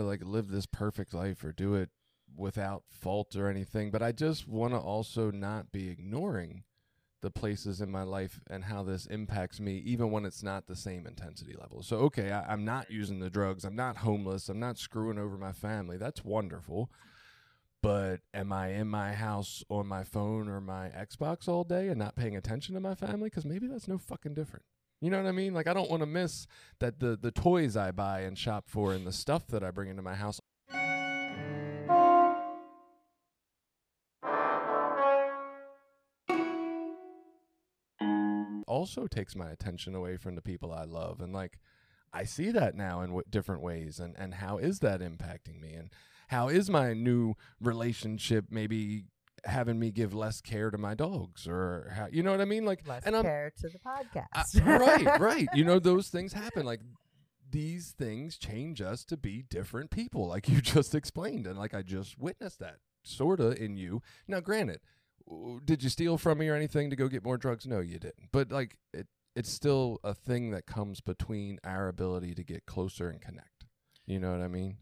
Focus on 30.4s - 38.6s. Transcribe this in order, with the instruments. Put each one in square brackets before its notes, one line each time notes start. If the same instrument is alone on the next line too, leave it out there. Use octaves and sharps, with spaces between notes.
[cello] C#4 F#5
G#2 D3
[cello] C#4 D#4 [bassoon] F4
[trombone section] G#1 E2 A2 D3 C4
B2 D3 A3 C4 E4
C#4
[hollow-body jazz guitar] E4 F#4
[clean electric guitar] G#2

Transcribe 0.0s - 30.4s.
like live this perfect life or do it without fault or anything, but I just want to also not be ignoring the places in my life and how this impacts me, even when it's not the same intensity level. So, okay, I, I'm not using the drugs. I'm not homeless. I'm not screwing over my family. That's wonderful. But am I in my house on my phone or my Xbox all day and not paying attention to my family? Because maybe that's no fucking different. You know what I mean? Like I don't want to miss that the the toys I buy and shop for and the stuff that I bring into my house